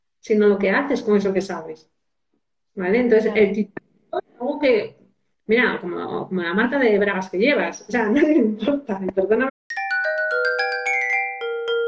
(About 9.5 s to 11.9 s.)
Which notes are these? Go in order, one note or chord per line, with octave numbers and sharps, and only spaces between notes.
A#6
G5 A6
F#6
D#5 G6
F#6
B4 F6
G6
G5 G#6
G6
G5 C#7
C7
B6
G5 C7
A#4
A#4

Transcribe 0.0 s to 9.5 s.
sino lo que haces con eso que sabes. ¿Vale? Entonces, el algo que, mira, como, la marca de bragas que llevas, o sea, no le importa, y perdona